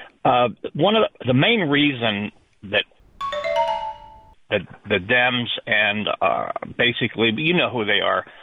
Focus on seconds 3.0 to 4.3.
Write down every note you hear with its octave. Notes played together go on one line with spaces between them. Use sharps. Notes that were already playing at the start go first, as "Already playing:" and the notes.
C#6
D5
E5
A#5
A5